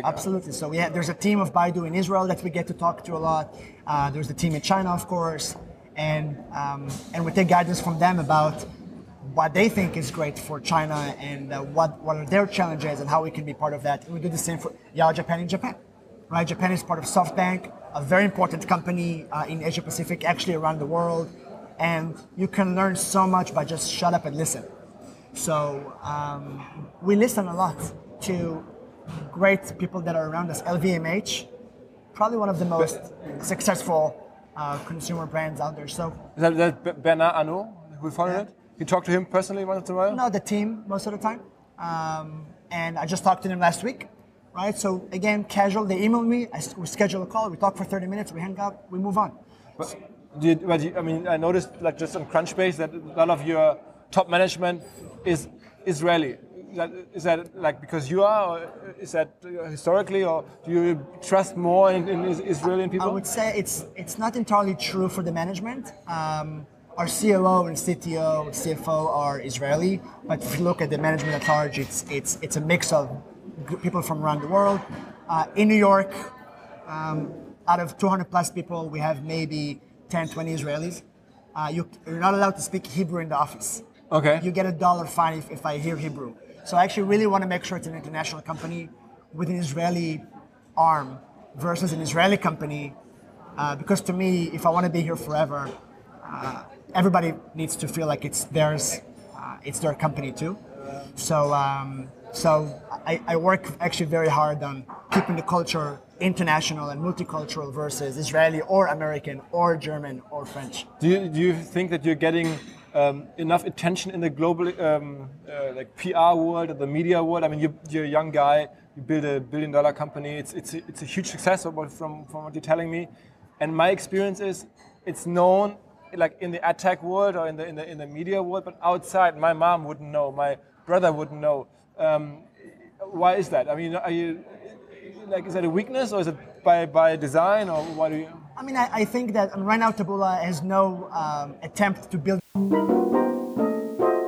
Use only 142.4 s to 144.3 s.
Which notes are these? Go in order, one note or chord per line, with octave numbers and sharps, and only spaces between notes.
G3
D#4 E4 A#4 B5
A#3 C#4 F4 F#4 B4
B3 D#4 G4 C5 G5 A#5
A3 A#3 C#4 A4 D#5
F4 F#4 A4 C5 D#5 E5